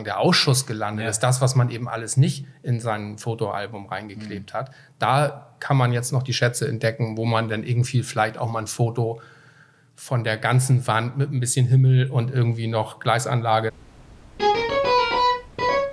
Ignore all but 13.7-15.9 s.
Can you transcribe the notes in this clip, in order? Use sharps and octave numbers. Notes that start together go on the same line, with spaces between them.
G#4
A#4
C#5
B4
A#4
B4
B4
C#5